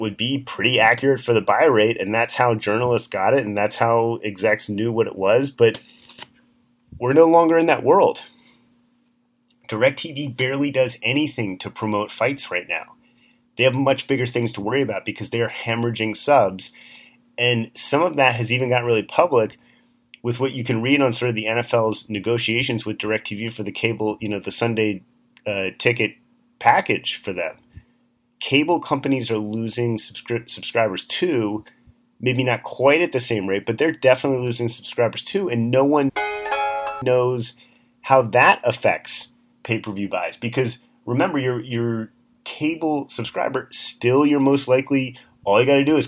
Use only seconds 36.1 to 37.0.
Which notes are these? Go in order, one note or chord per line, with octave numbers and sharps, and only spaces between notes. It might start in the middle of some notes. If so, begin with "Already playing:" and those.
G#4 D#5 F#5
A5
C#4 E5 G#5
E6